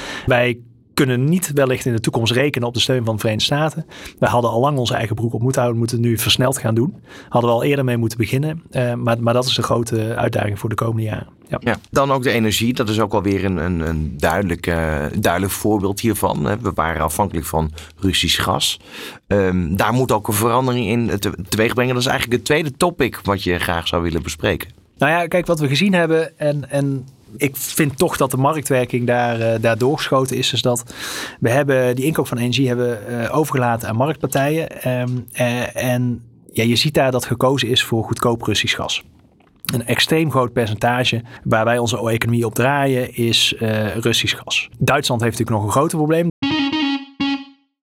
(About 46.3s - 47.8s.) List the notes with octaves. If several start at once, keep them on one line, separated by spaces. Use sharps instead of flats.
C#4
D#4
C#4
D#4
C#4
C#4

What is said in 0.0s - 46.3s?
Wij kunnen niet wellicht in de toekomst rekenen op de steun van de Verenigde Staten. Wij hadden al lang onze eigen broek op moeten houden, moeten het nu versneld gaan doen. Hadden we al eerder mee moeten beginnen. Uh, maar, maar dat is de grote uitdaging voor de komende jaren. Ja. ja. dan ook de energie. Dat is ook alweer een, een, een duidelijk, uh, duidelijk voorbeeld hiervan. We waren afhankelijk van Russisch gas. Um, daar moet ook een verandering in te, teweeg brengen. Dat is eigenlijk het tweede topic wat je graag zou willen bespreken. Nou ja, kijk, wat we gezien hebben en, en ik vind toch dat de marktwerking daar, uh, daar doorgeschoten is. Dus dat we hebben die inkoop van energie hebben uh, overgelaten aan marktpartijen. Um, uh, en ja, je ziet daar dat gekozen is voor goedkoop Russisch gas een extreem groot percentage waar wij onze economie op draaien is uh, Russisch gas. Duitsland heeft natuurlijk nog een groter probleem.